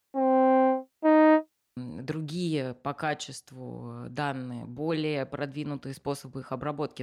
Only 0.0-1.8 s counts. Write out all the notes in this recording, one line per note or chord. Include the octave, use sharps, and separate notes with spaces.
C4
D#4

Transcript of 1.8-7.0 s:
другие по качеству данные, более продвинутые способы их обработки.